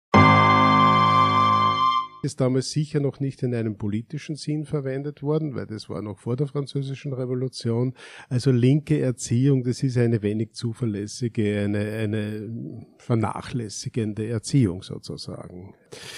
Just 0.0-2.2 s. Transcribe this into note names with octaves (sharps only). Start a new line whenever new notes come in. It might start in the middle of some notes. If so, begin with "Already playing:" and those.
G#1 C6 D6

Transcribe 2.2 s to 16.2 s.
ist damals sicher noch nicht in einem politischen Sinn verwendet worden, weil das war noch vor der französischen Revolution. Also linke Erziehung, das ist eine wenig zuverlässige, eine, eine vernachlässigende Erziehung sozusagen.